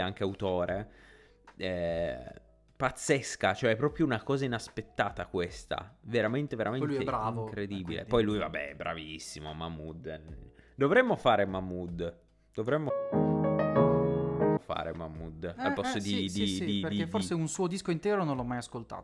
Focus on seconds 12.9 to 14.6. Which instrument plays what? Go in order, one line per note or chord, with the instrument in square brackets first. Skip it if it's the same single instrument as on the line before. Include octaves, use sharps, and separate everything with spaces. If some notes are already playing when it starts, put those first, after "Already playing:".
Already playing: [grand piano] C#5
E2 D#3 G#3 D#4
C#5
D#5
D#2 C#3 E3 C#5
D#3 G#3 D#4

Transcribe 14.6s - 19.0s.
fare Mahmood al Eh, posto eh, di, sì, sì, di- sì, di- perché di- forse un suo disco intero non l'ho mai ascoltato.